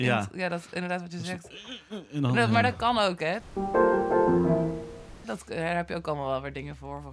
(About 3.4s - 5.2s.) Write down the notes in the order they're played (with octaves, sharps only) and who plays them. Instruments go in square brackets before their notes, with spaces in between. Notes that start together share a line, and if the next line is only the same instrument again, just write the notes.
[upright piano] G3
A#3 F4 A4 C5
G3
A#3 F4 A4 C5
F2
E3 A#3 E4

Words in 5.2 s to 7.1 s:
Dat, daar heb je ook allemaal wel weer dingen voor.